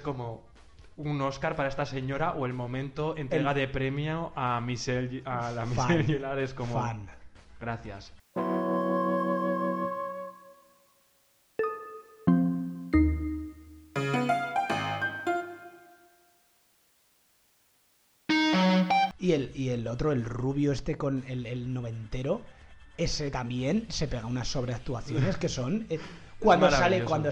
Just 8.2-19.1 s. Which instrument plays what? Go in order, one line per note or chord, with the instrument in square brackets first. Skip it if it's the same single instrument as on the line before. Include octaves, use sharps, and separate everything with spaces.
[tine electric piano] F#3 B3 E4 [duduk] C#5 [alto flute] C6
[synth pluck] A4 D#6
F3 C4
D#2 D#4 C7
[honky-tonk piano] C#3
B3
F5
G5
G#1
G6
F4
[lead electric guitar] D#4
F#3
G5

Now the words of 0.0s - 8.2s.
como un Oscar para esta señora o el momento entrega El- de premio a Michelle a la. Michelle es como Fan. gracias.